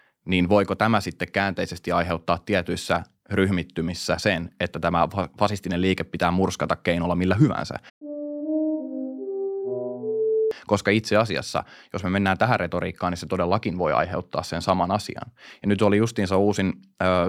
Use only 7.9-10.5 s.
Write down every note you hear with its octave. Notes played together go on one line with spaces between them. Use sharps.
D4
D#4
C4
G4
B2
A4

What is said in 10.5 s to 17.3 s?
Koska itse asiassa, jos me mennään tähän retoriikkaan, niin se todellakin voi aiheuttaa sen saman asian. Ja nyt oli justiinsa uusin,